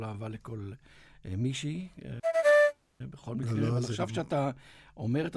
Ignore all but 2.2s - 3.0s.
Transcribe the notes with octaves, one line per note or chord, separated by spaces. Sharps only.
E5
E5
D5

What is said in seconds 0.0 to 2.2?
אהבה לכל אה, מישהי, אה,